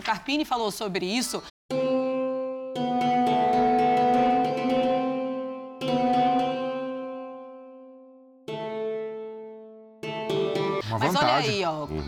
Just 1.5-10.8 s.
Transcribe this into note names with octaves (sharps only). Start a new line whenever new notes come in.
C4
B3
B3
A3
B3
A3
B3
C4
C4
C4
B3
C4
C4
C4
B3
C4
C4
A3
A3
G3
G3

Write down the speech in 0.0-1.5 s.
O Carpini falou sobre isso.